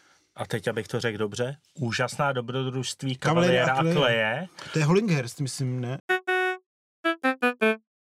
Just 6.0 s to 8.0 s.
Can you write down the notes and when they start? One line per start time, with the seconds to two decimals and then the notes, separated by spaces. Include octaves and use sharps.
6.09 F#4
6.28 F#4
7.05 E4
7.24 C4
7.43 B3
7.62 A3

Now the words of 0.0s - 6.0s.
a teď, abych to řekl dobře, Úžasná dobrodružství Kavaliera a Kleje. To je Hollinghurst, myslím, ne?